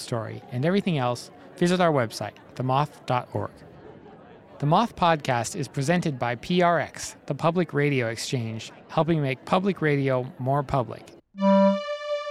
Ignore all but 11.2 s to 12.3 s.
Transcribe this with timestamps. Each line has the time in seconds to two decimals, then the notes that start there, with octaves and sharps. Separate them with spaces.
11.37 G3 D5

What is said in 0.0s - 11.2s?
story, and everything else, visit our website, themoth.org. The Moth Podcast is presented by PRX, the Public Radio Exchange, helping make public radio more public